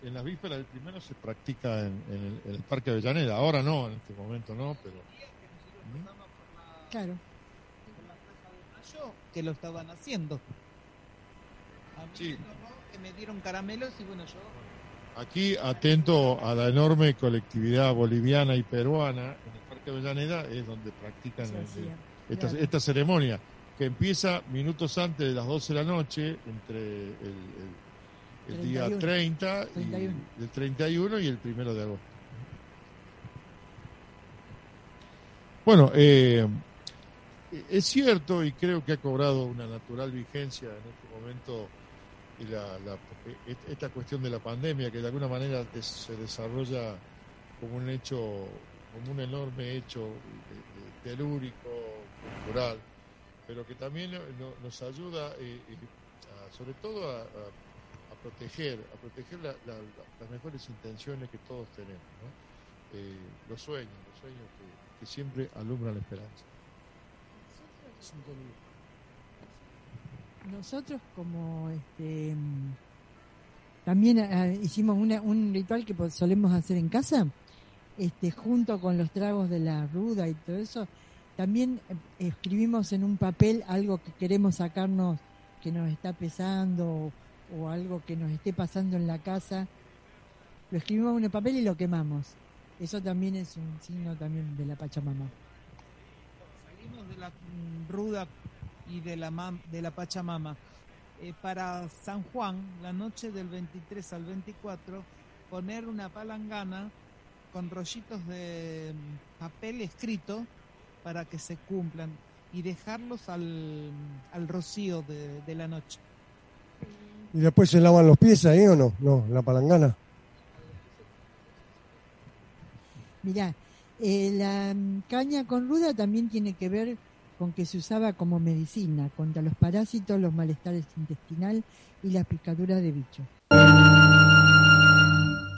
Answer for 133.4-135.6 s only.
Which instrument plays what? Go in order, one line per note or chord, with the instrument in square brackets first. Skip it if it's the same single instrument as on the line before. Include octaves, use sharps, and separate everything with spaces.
[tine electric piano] G2 D#3 D4 [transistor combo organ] F6